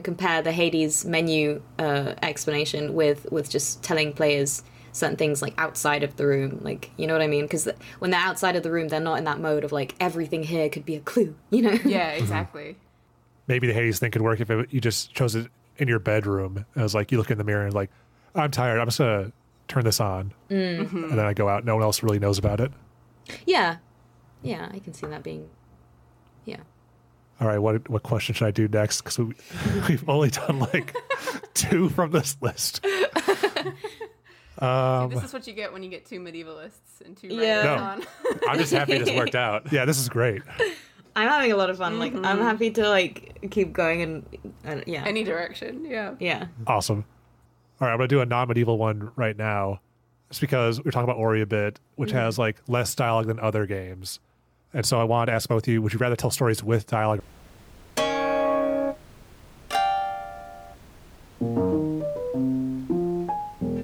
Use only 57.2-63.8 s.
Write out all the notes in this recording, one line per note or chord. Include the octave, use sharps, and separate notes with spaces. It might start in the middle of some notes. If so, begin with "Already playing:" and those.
D#3 C#4
D5 F5 G5
A#2
F#2
D#3
D5
B4
C3
F3
G#5
E1